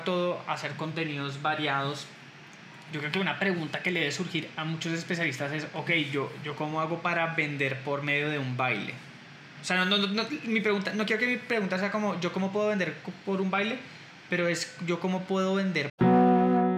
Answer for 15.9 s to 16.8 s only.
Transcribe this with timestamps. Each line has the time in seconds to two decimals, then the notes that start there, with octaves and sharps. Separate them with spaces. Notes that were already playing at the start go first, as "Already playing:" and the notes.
16.01 F#3 B3